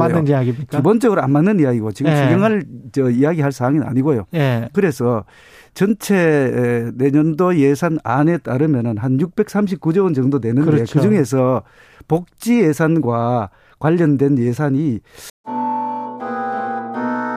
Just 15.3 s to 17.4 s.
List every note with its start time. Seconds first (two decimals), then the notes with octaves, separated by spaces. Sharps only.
15.46 B2 F#3 A3 D4
16.19 A#2 C4 E4 G#4 B4
16.52 A2
16.57 A#2
16.93 B2 D#4 F#4 A4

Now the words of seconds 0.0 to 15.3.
맞는 이야기입니까? 기본적으로 안 맞는 이야기고 지금 네. 추경을 저 이야기할 사항은 아니고요. 네. 그래서 전체 내년도 예산 안에 따르면은 한 639조 원 정도 되는데 그렇죠. 그 중에서 복지 예산과 관련된 예산이